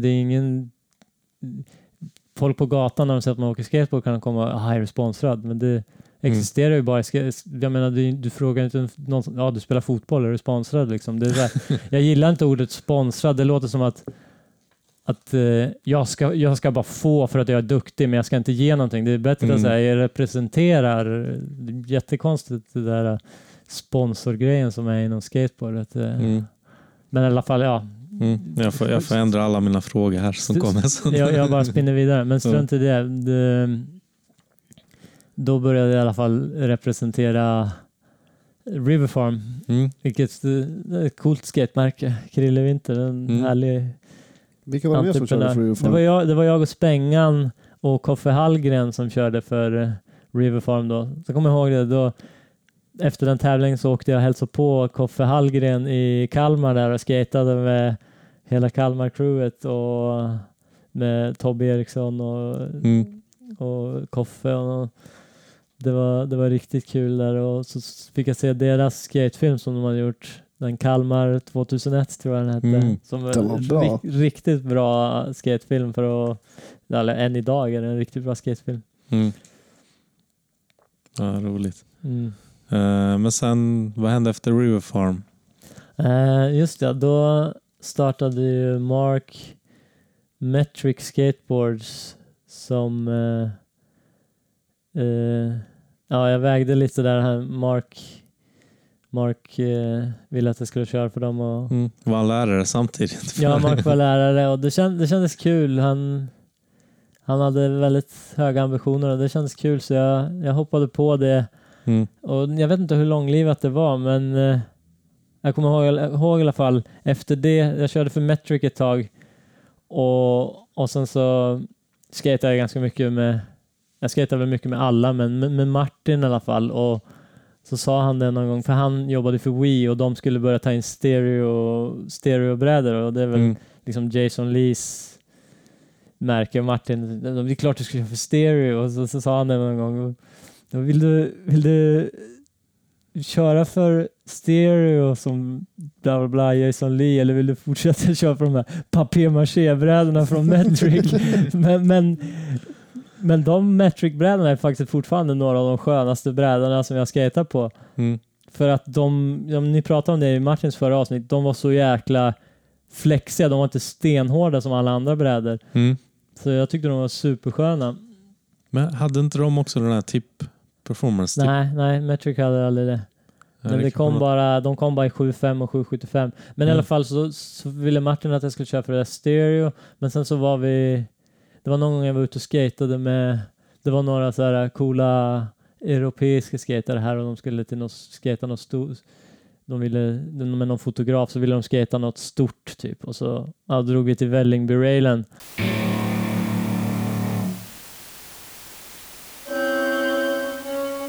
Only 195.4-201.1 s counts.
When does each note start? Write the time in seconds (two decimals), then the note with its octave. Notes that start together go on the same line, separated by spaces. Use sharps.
195.59 A2 F#3
199.48 C4 C#4 E4 C#5 G6
200.61 C#4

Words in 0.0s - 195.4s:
det är ingen... Folk på gatan när de ser att man åker skateboard kan komma och här är du sponsrad. Men det existerar ju bara i Jag menar, du, du frågar inte någon ja du spelar fotboll, är du sponsrad liksom? Det är där. Jag gillar inte ordet sponsrad. Det låter som att att eh, jag, ska, jag ska bara få för att jag är duktig, men jag ska inte ge någonting. Det är bättre Mm. att säga jag representerar. Jättekonstigt det där eh, sponsorgrejen som är inom skateboardet. eh. Mm. Men i alla fall, ja. Mm. Jag, får, jag får ändra alla mina frågor här som kommer. sen. Jag, jag bara spinner vidare. Men strunt i det. det. Då började jag i alla fall representera River Farm, Mm. vilket eh, är ett coolt skatemärke. Krille Winter, en Mm. härlig Vilka var det mer som körde för entreprenör. River Det var, jag, det var jag och Spengan och Koffe Hallgren som körde för eh, River Farm då. Så kommer jag ihåg det då. Efter den tävlingen så åkte jag och hälsade på Koffe Hallgren i Kalmar där och skatade med hela Kalmar-crewet och med Tobbe Eriksson och, Mm. och Koffe. Och det, var, det var riktigt kul där och så fick jag se deras skatefilm som de hade gjort. Den Kalmar 2001 tror jag den hette. Mm. Som Den var en bra. rik- riktigt bra skatefilm för att... Eller än idag är det en riktigt bra skatefilm. Mm. Ja, roligt. Mm. Eh, men sen, vad hände efter River Farm? Eh, just det, då startade ju Mark Metric Skateboards som... eh, ja, jag vägde lite där. här. Mark, Mark eh, ville att jag skulle köra för dem och... Mm. Var lärare samtidigt? Ja, Mark var lärare och det, känd, det kändes kul. Han, han hade väldigt höga ambitioner och det kändes kul så jag, jag hoppade på det. Mm. Och jag vet inte hur långlivat det var men eh, Jag kommer ihåg, ihåg i alla fall efter det, jag körde för Metric ett tag och, och sen så skatade jag ganska mycket med, jag skatade väl mycket med alla, men med, med Martin i alla fall. Och så sa han det någon gång, för han jobbade för Wii och de skulle börja ta in stereo, stereobrädor och det är väl Mm. liksom Jason Lees märke. Martin, det är klart du köra för stereo. Och så, så sa han det någon gång. Då Vill du, vill du köra för stereo som bla bla bla Jason Lee eller vill du fortsätta köra för de här papier-maché-brädorna från Metric? men, men, men de Metric-brädorna är faktiskt fortfarande några av de skönaste brädorna som jag skater på. Mm. För att de, de, ni pratade om det i Martins förra avsnitt, de var så jäkla flexiga. De var inte stenhårda som alla andra brädor. Mm. Så jag tyckte de var supersköna. Men hade inte de också den här tip performance? Tip? Nej, nej, Metric hade aldrig det. Ja, Men det kom bara, de kom bara i 7.5 och 7.75. Men i Mm. alla fall så, så ville Martin att jag skulle köra för det där stereo. Men sen så var vi... Det var någon gång jag var ute och skatade med... Det var några så här coola europeiska skatare här och de skulle till något, skata något stort. De ville, med någon fotograf så ville de skata något stort typ. Och så ja, drog vi till Vällingby-railen